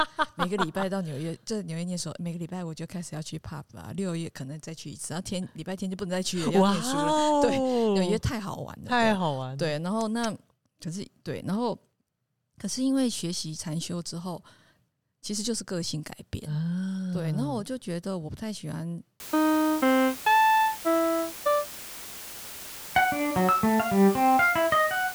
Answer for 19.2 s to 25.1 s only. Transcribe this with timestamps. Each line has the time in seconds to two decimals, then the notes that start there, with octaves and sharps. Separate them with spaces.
19.33 D#4
19.82 C4
20.26 A5
20.86 E4
21.46 D5
22.96 F#5
23.12 D4
23.36 F#3
23.49 E6
23.63 A3
23.80 F5
23.91 G3
24.15 C4
24.39 F5
24.56 E4
24.72 D#5
24.91 F#5